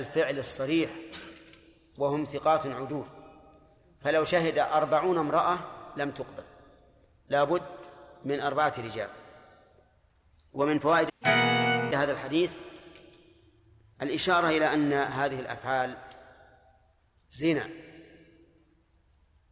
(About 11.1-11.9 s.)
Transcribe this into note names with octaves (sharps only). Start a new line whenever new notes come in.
B2 E3 A#3 G#4 A#4 F#5